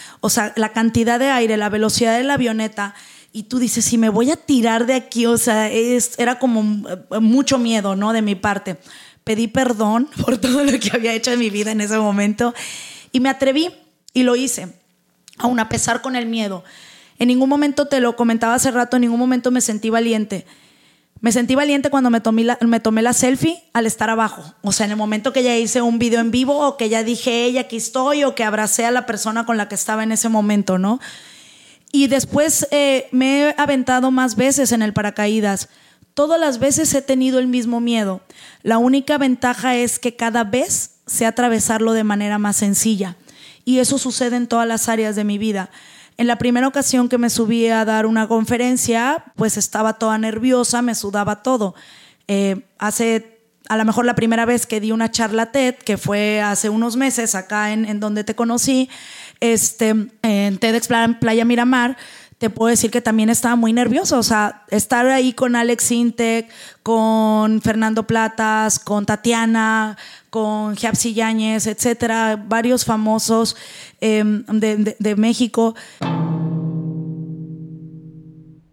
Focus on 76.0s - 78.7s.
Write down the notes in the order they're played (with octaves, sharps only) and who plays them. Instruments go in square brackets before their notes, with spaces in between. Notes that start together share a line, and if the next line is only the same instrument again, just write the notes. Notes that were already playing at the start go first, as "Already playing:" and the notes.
[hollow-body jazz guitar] E2 C3 D#3 E3 A5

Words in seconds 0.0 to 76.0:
o sea, la cantidad de aire, la velocidad de la avioneta y tú dices, si me voy a tirar de aquí, o sea, es, era como eh, mucho miedo, ¿no? De mi parte pedí perdón por todo lo que había hecho en mi vida en ese momento y me atreví y lo hice, aún a pesar con el miedo. En ningún momento, te lo comentaba hace rato, en ningún momento me sentí valiente. Me sentí valiente cuando me tomé, la, me tomé la selfie al estar abajo. O sea, en el momento que ya hice un video en vivo o que ya dije, ella, aquí estoy, o que abracé a la persona con la que estaba en ese momento, ¿no? Y después eh, me he aventado más veces en el paracaídas. Todas las veces he tenido el mismo miedo. La única ventaja es que cada vez sé atravesarlo de manera más sencilla. Y eso sucede en todas las áreas de mi vida. En la primera ocasión que me subí a dar una conferencia, pues estaba toda nerviosa, me sudaba todo. Eh, hace a lo mejor la primera vez que di una charla TED, que fue hace unos meses acá en, donde te conocí, este, en TEDx Playa Miramar, te puedo decir que también estaba muy nerviosa. O sea, estar ahí con Alex Intec, con Fernando Platas, con Tatiana, con Japsi Yáñez, etcétera, varios famosos em, de México